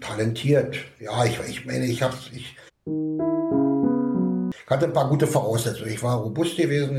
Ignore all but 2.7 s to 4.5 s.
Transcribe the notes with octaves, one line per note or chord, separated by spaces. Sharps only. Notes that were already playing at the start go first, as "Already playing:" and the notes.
D#3
E4
C#3
B3
F#3